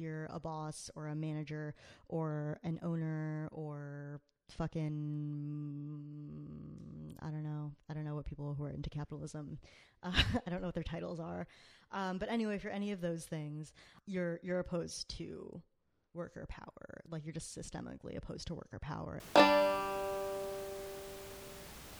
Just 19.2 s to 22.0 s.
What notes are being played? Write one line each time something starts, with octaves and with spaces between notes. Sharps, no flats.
G3 D4 D5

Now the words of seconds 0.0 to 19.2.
you're a boss or a manager or an owner or fucking I don't know. I don't know what people who are into capitalism. Uh, I don't know what their titles are. Um, but anyway, for any of those things, you're you're opposed to worker power. Like you're just systemically opposed to worker power.